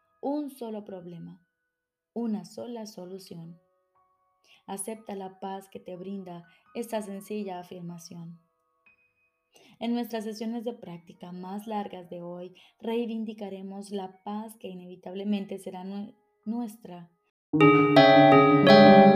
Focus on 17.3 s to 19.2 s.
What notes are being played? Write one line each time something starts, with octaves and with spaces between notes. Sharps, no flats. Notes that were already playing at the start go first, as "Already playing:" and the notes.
D#3
D3 G#4
D3
C#3 C#5 E5 G5
D3
C#3 G#4
D3
G3
G#3 C#5 E5 G5
G3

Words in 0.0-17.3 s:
un solo problema, una sola solución. Acepta la paz que te brinda esta sencilla afirmación. En nuestras sesiones de práctica más largas de hoy, reivindicaremos la paz que inevitablemente será nuestra